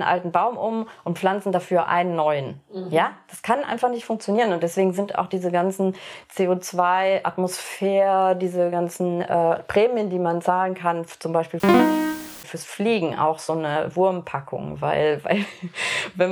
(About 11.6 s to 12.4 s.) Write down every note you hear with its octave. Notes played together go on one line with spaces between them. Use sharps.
G3
F4
B3
D#4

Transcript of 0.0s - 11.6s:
alten Baum um und pflanzen dafür einen neuen. Mhm. Ja, das kann einfach nicht funktionieren. Und deswegen sind auch diese ganzen CO2, Atmosphäre, diese ganzen äh, Prämien, die man zahlen kann, zum Beispiel